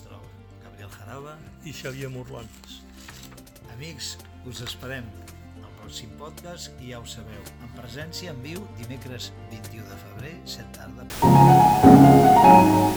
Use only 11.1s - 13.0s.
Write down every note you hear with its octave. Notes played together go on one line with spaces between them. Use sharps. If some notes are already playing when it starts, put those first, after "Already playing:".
C#2 C#3 F3 G#3 A#5
G#5
F#5
G#5
C#2 C#3 F3 G#3 F#5
F5
F#5
A#5
G#2 F#3 G#5